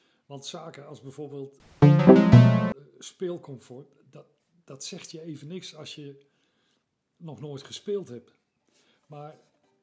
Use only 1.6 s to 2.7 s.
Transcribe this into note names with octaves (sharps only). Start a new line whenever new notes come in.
D3 F3
F#3
G3 C4 E4 G4
G#3
B2 A3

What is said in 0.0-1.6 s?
Want zaken als bijvoorbeeld